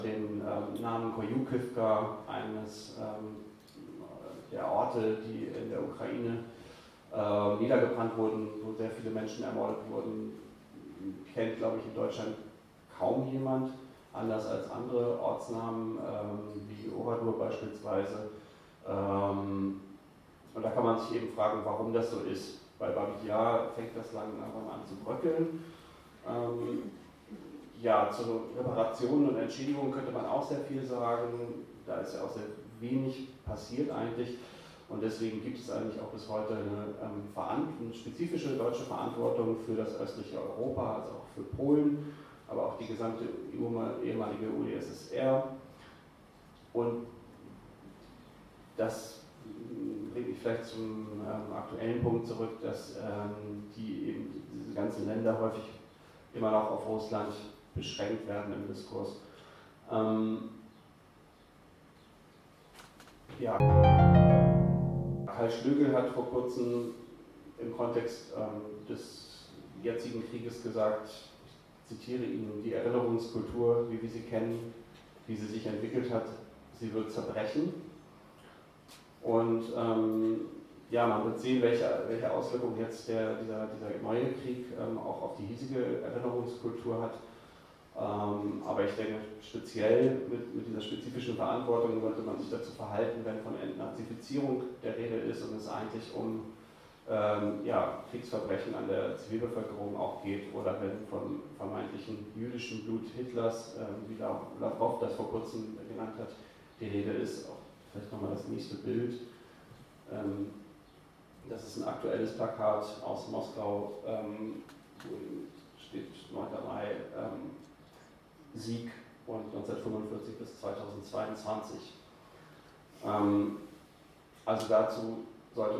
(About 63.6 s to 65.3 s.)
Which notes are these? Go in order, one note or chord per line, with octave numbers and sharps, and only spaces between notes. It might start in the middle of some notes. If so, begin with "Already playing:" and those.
Already playing: F1 C#3 G#5
F2
A#1 G5
A#2 F5
G3 D#5
G3 C#5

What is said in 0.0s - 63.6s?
den ähm, Namen Koyukivka, eines ähm, der Orte, die in der Ukraine äh, niedergebrannt wurden, wo sehr viele Menschen ermordet wurden, kennt, glaube ich, in Deutschland kaum jemand, anders als andere Ortsnamen ähm, wie Oradur beispielsweise. Ähm, und da kann man sich eben fragen, warum das so ist. Bei Babidjar fängt das langsam an zu bröckeln. Ähm, ja, zur Reparation und Entschädigung könnte man auch sehr viel sagen. Da ist ja auch sehr wenig passiert eigentlich. Und deswegen gibt es eigentlich auch bis heute eine, ähm, eine spezifische deutsche Verantwortung für das östliche Europa, also auch für Polen, aber auch die gesamte ehemalige UdSSR. Und das bringt mich vielleicht zum ähm, aktuellen Punkt zurück, dass ähm, die eben diese ganzen Länder häufig immer noch auf Russland beschränkt werden im Diskurs. Ähm, ja,